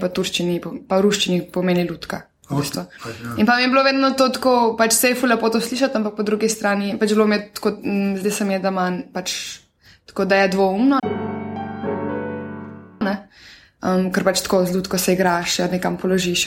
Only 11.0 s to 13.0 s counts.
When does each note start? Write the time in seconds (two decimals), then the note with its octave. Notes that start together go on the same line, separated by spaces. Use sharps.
11.03 G2 D3 F#3 A3 F#5
11.56 G5
11.83 G2 D3 F#3 A3 C#5
12.09 B4